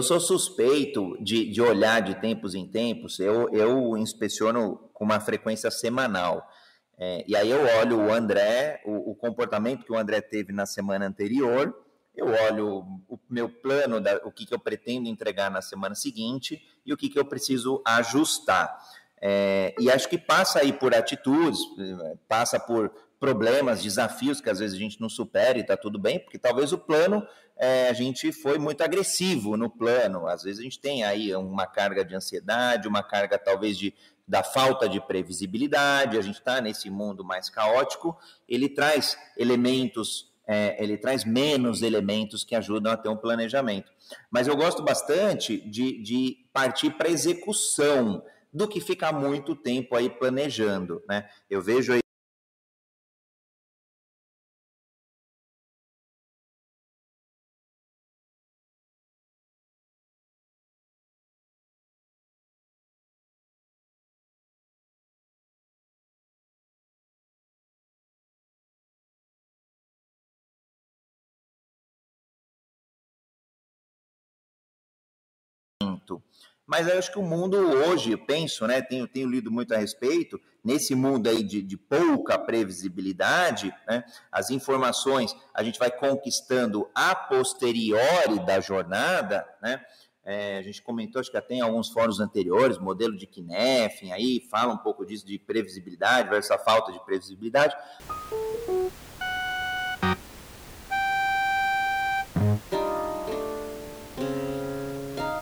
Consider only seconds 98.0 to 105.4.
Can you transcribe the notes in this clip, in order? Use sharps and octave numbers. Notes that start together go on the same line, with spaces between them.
D#6
A4
A#4
F#4
F#5
F#2 F#3 G5 A#5 D6 D#6
G5
E2 G#2
G3 D4 D#4 F4
A3 D4
C#3 C4
D#4 F5